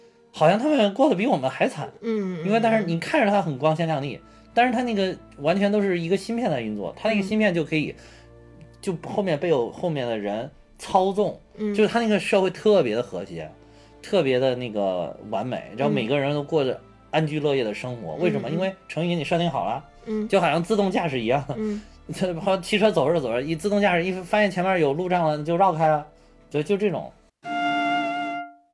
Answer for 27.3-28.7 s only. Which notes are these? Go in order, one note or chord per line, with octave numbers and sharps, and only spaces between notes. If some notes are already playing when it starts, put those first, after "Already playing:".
D4 F5